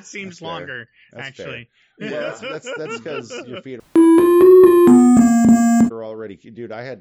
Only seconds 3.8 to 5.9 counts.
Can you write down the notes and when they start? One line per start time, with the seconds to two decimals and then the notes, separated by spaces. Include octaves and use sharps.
3.96 E4
4.18 F4
4.41 F#4
4.64 F4
4.87 B3
5.17 A#3
5.48 A#3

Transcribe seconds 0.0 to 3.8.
seems That's longer. That's actually, Well, that's that's that's because your feet